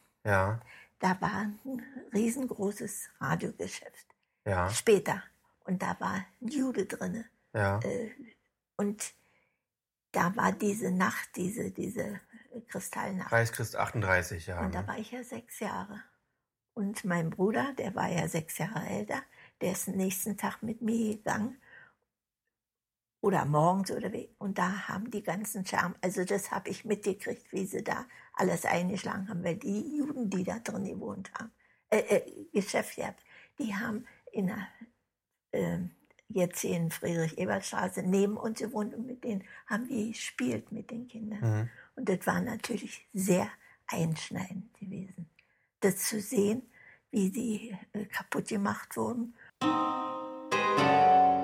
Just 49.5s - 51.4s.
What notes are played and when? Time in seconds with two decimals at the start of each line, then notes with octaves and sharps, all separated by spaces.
49.61 C4 D#4
50.51 G#3 G4 G#4 B4 C5 D#5
50.77 F#2 C#3 A4 D5 F#5 G5